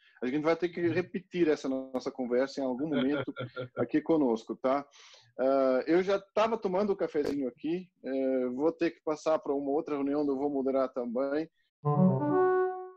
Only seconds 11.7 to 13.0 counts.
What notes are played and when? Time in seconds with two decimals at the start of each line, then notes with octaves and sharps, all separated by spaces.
11.85 D3
11.97 F#3
12.08 C3
12.20 D4
12.32 F#4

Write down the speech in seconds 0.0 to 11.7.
A gente vai ter que repetir essa nossa conversa em algum momento aqui conosco, tá? Uh, eu já estava tomando o um cafezinho aqui, uh, vou ter que passar para uma outra reunião eu vou moderar também.